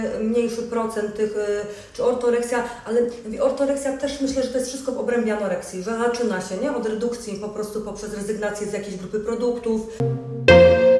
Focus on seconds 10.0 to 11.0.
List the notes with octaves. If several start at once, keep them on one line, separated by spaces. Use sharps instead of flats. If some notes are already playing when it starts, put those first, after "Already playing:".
Already playing: C3 A#3
F2 F3 A#3 C5